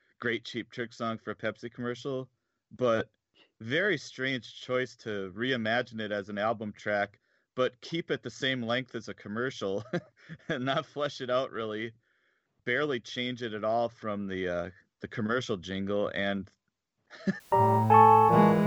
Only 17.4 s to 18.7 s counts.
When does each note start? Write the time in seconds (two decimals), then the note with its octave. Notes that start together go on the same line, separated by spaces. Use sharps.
17.52 A2 G3 A#5
17.90 A4 G#5 A5 C#6
18.29 A#2 E3 G#3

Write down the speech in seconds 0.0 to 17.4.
great Cheap Trick song for a Pepsi commercial, but very strange choice to reimagine it as an album track, but keep it the same length as a commercial and not flesh it out really. Barely change it at all from the uh, the commercial jingle, and